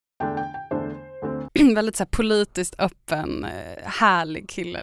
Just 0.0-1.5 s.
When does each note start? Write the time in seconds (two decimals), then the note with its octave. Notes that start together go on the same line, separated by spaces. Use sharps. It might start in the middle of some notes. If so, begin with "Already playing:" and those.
0.20 E2 D3 A3 D4 G5
0.37 G5
0.54 G5
0.71 E2 D3 A3 D4 C5
1.22 D2 D3 C4